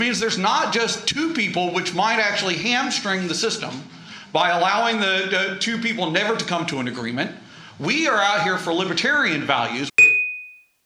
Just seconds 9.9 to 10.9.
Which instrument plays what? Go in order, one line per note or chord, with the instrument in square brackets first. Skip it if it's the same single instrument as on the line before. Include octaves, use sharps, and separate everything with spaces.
[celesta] D#7